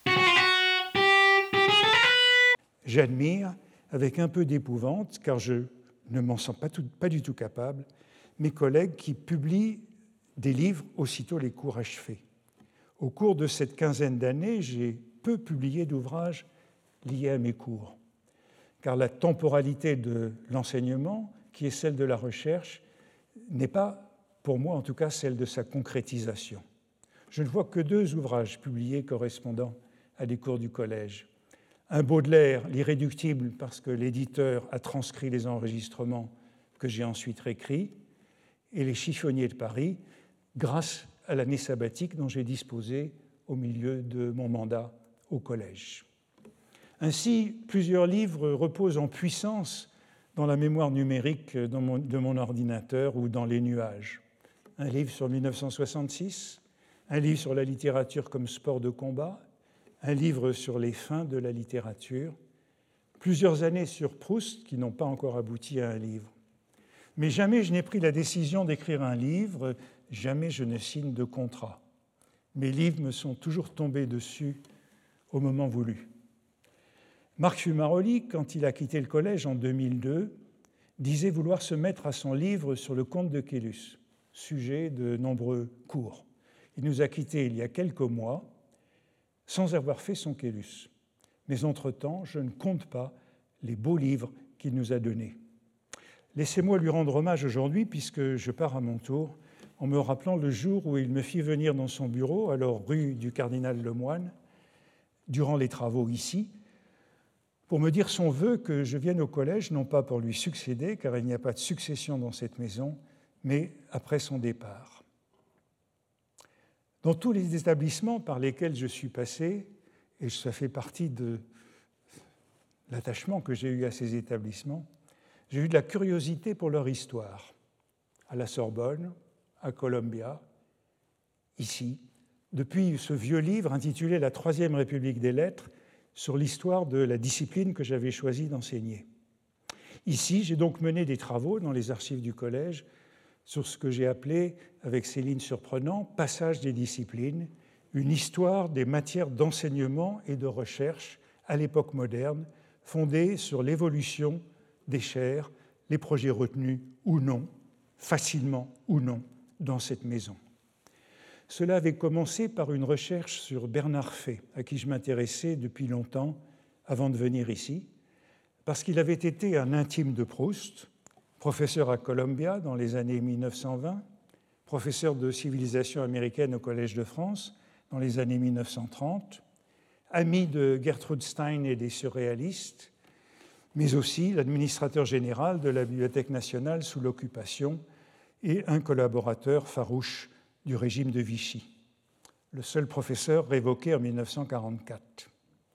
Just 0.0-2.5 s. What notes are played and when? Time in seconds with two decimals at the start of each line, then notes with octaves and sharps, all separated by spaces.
0.07 F#4
0.17 F#4
0.27 F4
0.36 F#4
0.96 G4
1.54 G4
1.68 G#4
1.83 A4
1.93 A#4
2.03 B4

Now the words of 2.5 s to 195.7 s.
J'admire, avec un peu d'épouvante, car je ne m'en sens pas, du tout capable, mes collègues qui publient des livres aussitôt les cours achevés. Au cours de cette quinzaine d'années, j'ai peu publié d'ouvrages liés à mes cours, car la temporalité de l'enseignement, qui est celle de la recherche, n'est pas, pour moi en tout cas, celle de sa concrétisation. Je ne vois que deux ouvrages publiés correspondant à des cours du collège un Baudelaire, l'irréductible, parce que l'éditeur a transcrit les enregistrements que j'ai ensuite réécrits, et les chiffonniers de Paris, grâce à l'année sabbatique dont j'ai disposé au milieu de mon mandat au collège. Ainsi, plusieurs livres reposent en puissance dans la mémoire numérique de mon, ordinateur ou dans les nuages. Un livre sur 1966, un livre sur la littérature comme sport de combat, un livre sur les fins de la littérature, plusieurs années sur Proust qui n'ont pas encore abouti à un livre. Mais jamais je n'ai pris la décision d'écrire un livre, jamais je ne signe de contrat. Mes livres me sont toujours tombés dessus au moment voulu. Marc Fumaroli, quand il a quitté le collège en 2002, disait vouloir se mettre à son livre sur le comte de Quélus, sujet de nombreux cours. Il nous a quittés il y a quelques mois sans avoir fait son Quélus. Mais entre-temps, je ne compte pas les beaux livres qu'il nous a donnés. Laissez-moi lui rendre hommage aujourd'hui, puisque je pars à mon tour, en me rappelant le jour où il me fit venir dans son bureau, alors rue du Cardinal Lemoine, durant les travaux ici, pour me dire son vœu que je vienne au collège, non pas pour lui succéder, car il n'y a pas de succession dans cette maison, mais après son départ. Dans tous les établissements par lesquels je suis passé, et ça fait partie de l'attachement que j'ai eu à ces établissements, j'ai eu de la curiosité pour leur histoire, à la Sorbonne, à Columbia, ici, depuis ce vieux livre intitulé La Troisième République des Lettres sur l'histoire de la discipline que j'avais choisi d'enseigner. Ici, j'ai donc mené des travaux dans les archives du collège sur ce que j'ai appelé, avec Céline Surprenant, Passage des disciplines, une histoire des matières d'enseignement et de recherche à l'époque moderne, fondée sur l'évolution des chairs, les projets retenus ou non, facilement ou non, dans cette maison. Cela avait commencé par une recherche sur Bernard Fay, à qui je m'intéressais depuis longtemps avant de venir ici, parce qu'il avait été un intime de Proust, professeur à Columbia dans les années 1920, professeur de civilisation américaine au Collège de France dans les années 1930, ami de Gertrude Stein et des surréalistes, mais aussi l'administrateur général de la Bibliothèque nationale sous l'occupation et un collaborateur farouche du régime de Vichy, le seul professeur révoqué en 1944.